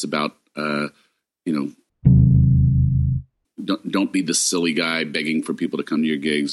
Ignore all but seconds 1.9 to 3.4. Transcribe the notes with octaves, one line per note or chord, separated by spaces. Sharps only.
E1 D#2 C3 F#3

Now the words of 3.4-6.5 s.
don't don't be the silly guy begging for people to come to your gigs.